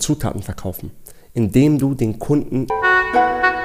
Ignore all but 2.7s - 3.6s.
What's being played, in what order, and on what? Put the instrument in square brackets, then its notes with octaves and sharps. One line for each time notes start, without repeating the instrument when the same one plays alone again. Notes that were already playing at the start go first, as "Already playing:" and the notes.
Already playing: [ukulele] A4 C5 G5 B5
[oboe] F#4
[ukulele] E4 B4 F#5 B5
[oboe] F#4